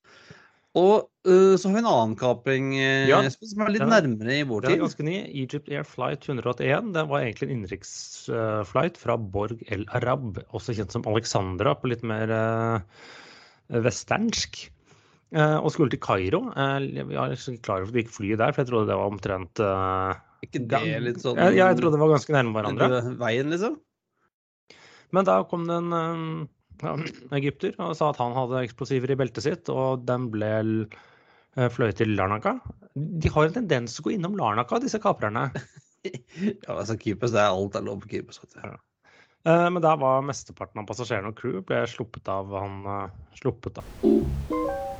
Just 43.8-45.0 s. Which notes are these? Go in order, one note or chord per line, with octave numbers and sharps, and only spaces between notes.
A3 C#4 D4 E4 F4 G4
G#1 C#2
D#4 B4 C6
C#5 G5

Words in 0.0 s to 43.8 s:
Og uh, så har vi en annen kapring uh, Ja, som er litt er- nærmere i vår tid. ganske ny. Egypt Air Flight 181. Den var egentlig en innenriksflight fra Borg El Arab, også kjent som Alexandra på litt mer uh, vesternsk. Uh, og skulle til Kairo. Jeg er ikke klar over at vi gikk flyet der, for jeg trodde det var omtrent ikke det litt sånn jeg, jeg trodde det var ganske nærme hverandre. Veien, liksom? Men da kom det en ja, egypter og sa at han hadde eksplosiver i beltet sitt, og den ble uh, fløyet til Larnaca. De har en tendens til å gå innom Larnaca, disse kaprerne. Ja, altså Kypros, det er alt er lov på Kypros. Ja. Eh, Men der var mesteparten av passasjerene og crew ble sluppet av, han, eh, sluppet